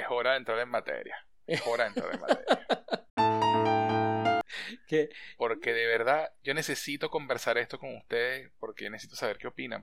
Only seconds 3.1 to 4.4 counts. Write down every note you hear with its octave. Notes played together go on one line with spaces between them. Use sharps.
A2 A5
A#5
A2
G5
A2 G5
A2 F5